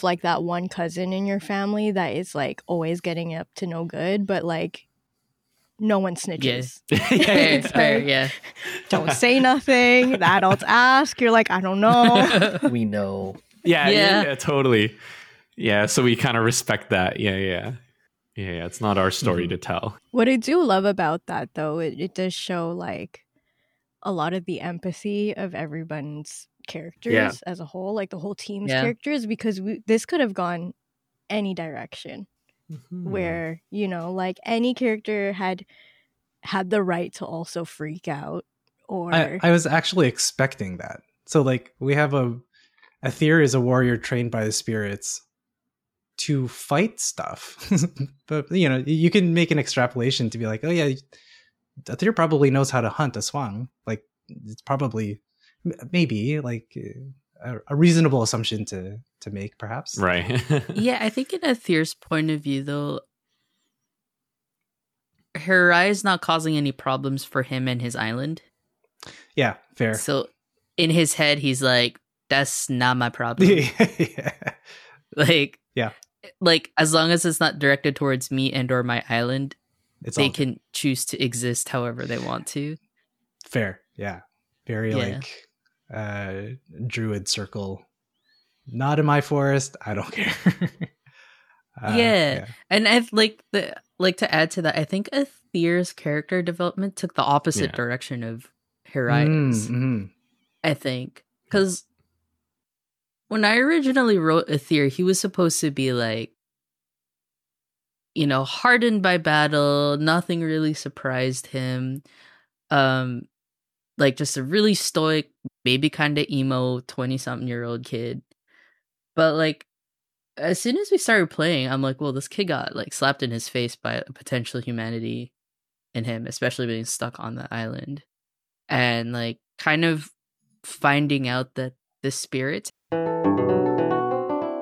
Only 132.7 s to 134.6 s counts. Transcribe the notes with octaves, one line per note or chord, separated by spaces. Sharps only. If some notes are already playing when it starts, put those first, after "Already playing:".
E3
A4
G2
B2
F#3
A4
E3
F#4
C4
D4
E4